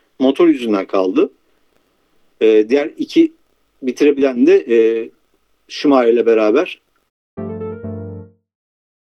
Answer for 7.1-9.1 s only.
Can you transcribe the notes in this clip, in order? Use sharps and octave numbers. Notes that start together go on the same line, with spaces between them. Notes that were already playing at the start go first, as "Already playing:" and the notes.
G2 F3 A3 G4
A4
A4
A#4
G2 F3 A3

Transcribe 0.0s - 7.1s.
motor yüzünden kaldı. E, diğer iki bitirebilen de e, Schumacher ile beraber